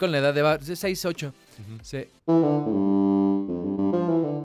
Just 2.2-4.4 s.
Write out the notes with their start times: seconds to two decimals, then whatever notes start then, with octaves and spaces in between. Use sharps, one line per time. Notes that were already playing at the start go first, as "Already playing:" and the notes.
2.28 E3
2.43 D3
2.66 A2
2.73 G2
3.48 F2
3.63 G2
3.78 G2
3.93 F3
4.08 E3
4.23 D3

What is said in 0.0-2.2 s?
con la edad de Bart. 6, 8. Ujú.